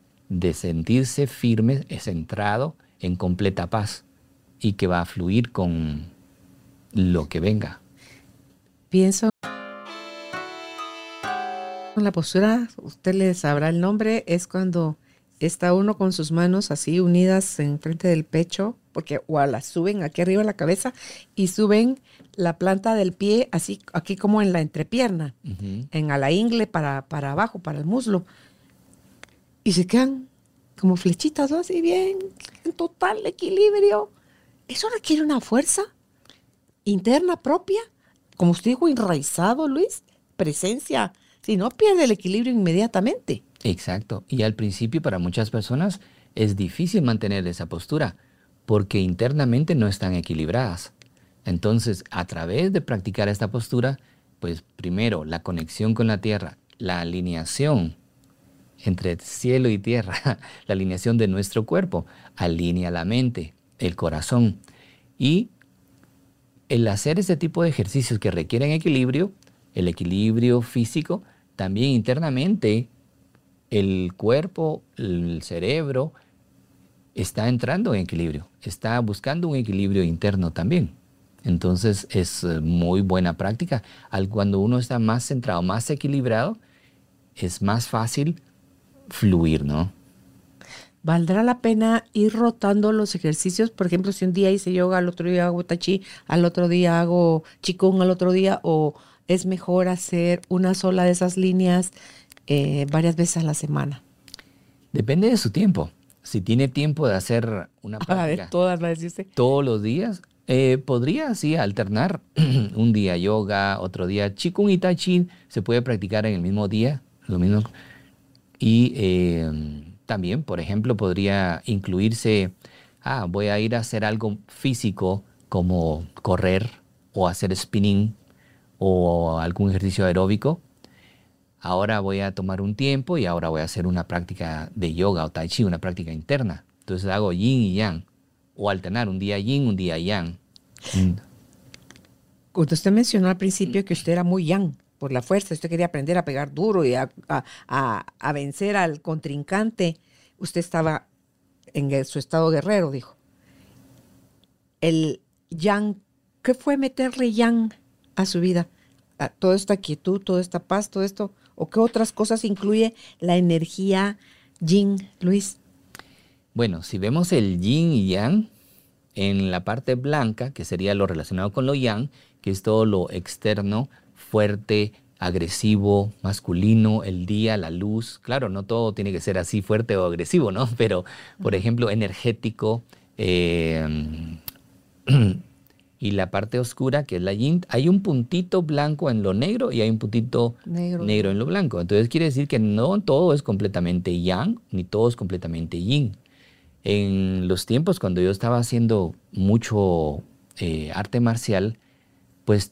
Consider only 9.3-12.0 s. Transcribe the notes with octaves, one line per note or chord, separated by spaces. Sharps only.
G#3 C4 F4 D5
E4 A4
F#4 E5
D#6
G#3 G4 C#5 F#5